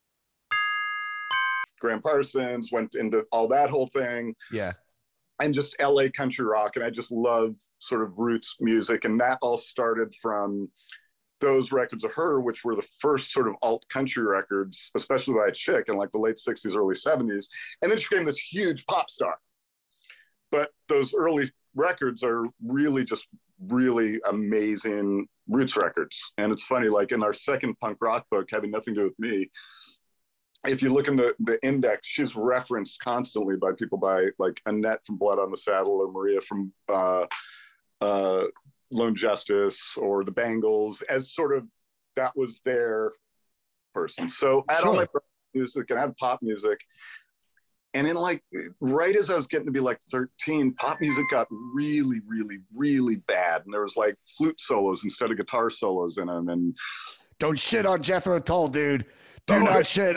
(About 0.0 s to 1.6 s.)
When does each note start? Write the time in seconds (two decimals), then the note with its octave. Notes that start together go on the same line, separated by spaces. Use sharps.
0.51 D#6 G#6 C7 F7
1.31 C6 G6 C#7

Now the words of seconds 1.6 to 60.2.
Gram Parsons went into all that whole thing Yeah. And just LA country rock. And I just love sort of roots music. And that all started from those records of her, which were the first sort of alt country records, especially by a chick in like the late 60s, early 70s. And then she became this huge pop star. But those early records are really just really amazing roots records. And it's funny, like in our second punk rock book, having nothing to do with me, if you look in the, the index, she's referenced constantly by people by like Annette from Blood on the Saddle or Maria from uh, uh, Lone Justice or the Bangles as sort of that was their person. So I had all Sure. my rock music and I had pop music. And in like right as I was getting to be like 13, pop music got really, really, really bad. And there was like flute solos instead of guitar solos in them. And Don't shit on Jethro Tull, dude. Do Oh, not shit